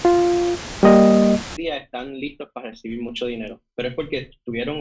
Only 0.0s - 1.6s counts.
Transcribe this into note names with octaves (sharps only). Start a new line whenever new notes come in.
F4
G3 A#3 D#5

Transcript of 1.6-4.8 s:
día están listos para recibir mucho dinero, pero es porque estuvieron